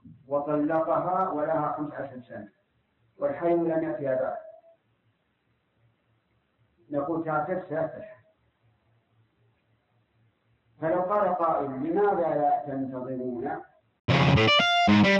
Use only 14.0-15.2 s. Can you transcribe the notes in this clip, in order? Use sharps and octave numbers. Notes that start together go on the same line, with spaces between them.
F2 C#3
A2
D5
F5
G#2
G3